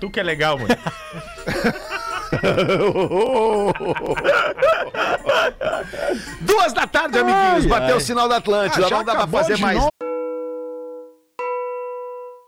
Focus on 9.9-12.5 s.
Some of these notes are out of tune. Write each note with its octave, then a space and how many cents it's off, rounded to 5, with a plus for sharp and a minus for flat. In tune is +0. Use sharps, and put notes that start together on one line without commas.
D#4 +5 B4 +0
B4 +0 B5 +0